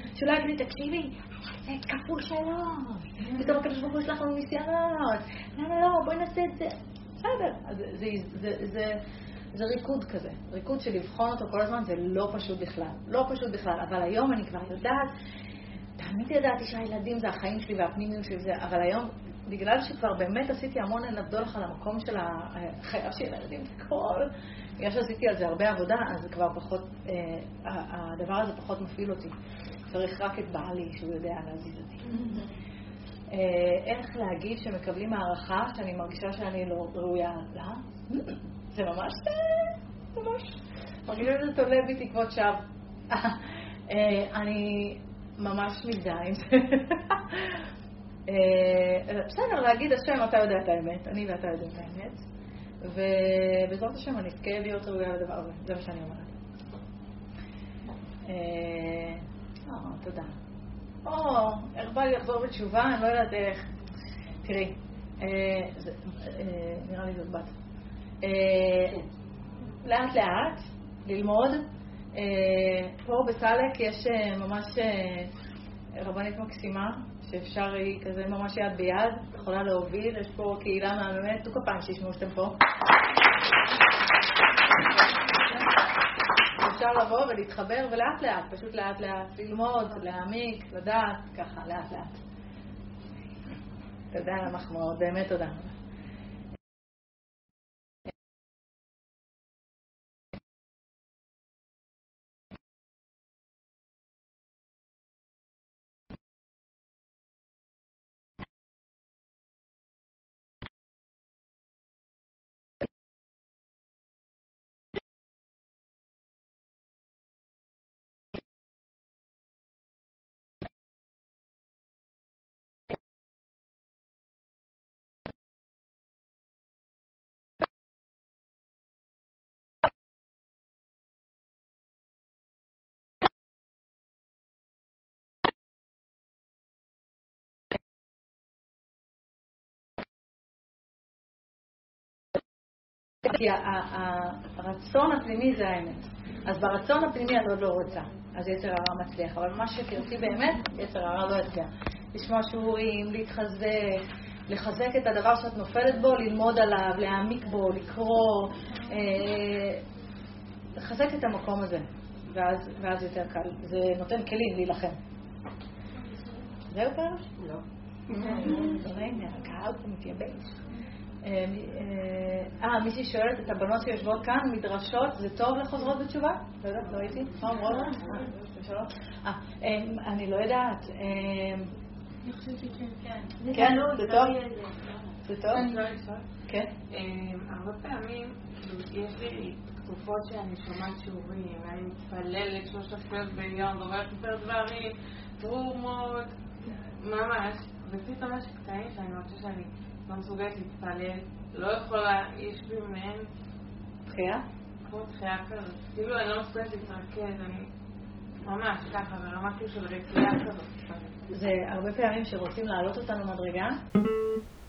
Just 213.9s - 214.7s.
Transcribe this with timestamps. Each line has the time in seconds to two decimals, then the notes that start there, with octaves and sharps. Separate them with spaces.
213.95 G#3
214.05 A3